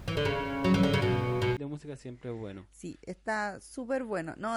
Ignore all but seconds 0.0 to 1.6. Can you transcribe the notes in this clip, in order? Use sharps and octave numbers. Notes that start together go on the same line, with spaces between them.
E3
D3
C#3
F#3
E3
D3
C#3
B2
B2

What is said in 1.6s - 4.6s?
de música siempre es bueno. Sí, está súper bueno. No,